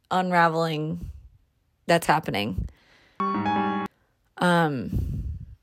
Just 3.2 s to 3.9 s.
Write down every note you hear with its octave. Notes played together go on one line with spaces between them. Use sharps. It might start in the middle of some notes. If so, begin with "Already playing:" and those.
Already playing: G3 C#6
G#2
G#5
G3